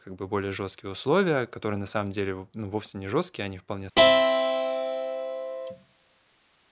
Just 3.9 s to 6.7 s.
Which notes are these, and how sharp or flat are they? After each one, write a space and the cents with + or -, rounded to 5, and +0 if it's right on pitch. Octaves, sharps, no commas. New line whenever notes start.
C4 +0 E4 +0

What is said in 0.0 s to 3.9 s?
как бы, более жесткие условия, которые на самом деле, ну, вовсе не жесткие, они вполне